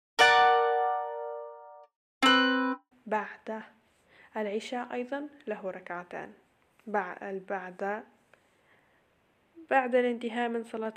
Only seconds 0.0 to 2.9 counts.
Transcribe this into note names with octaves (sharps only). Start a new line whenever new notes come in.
A#4 D5 F#5 A5
C4 B4